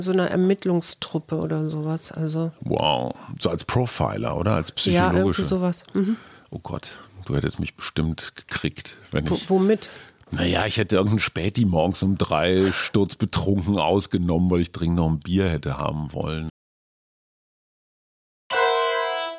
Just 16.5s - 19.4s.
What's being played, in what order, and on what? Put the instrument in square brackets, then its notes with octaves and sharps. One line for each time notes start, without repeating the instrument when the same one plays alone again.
[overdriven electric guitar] E4 [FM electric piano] A#4 F#5 B5 [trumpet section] C5